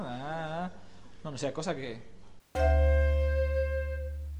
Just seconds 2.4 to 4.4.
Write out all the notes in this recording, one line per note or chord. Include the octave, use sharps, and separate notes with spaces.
D2 C5 E5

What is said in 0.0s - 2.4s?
Ah, no, no sea cosa que